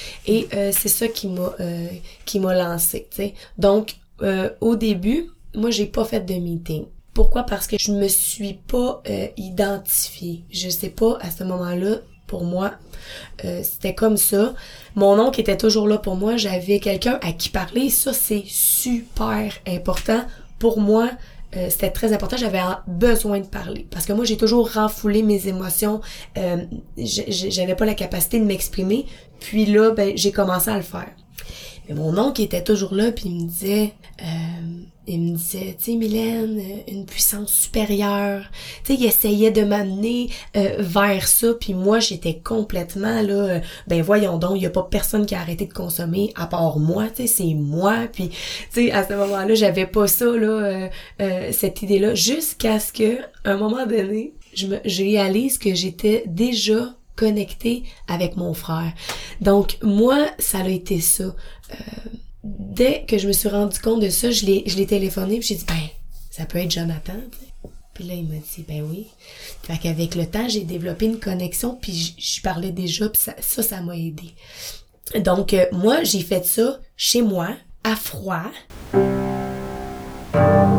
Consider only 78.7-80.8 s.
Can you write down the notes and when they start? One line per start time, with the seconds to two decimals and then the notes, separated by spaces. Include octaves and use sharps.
78.93 C2 G3
80.34 E1 C2 G2 D5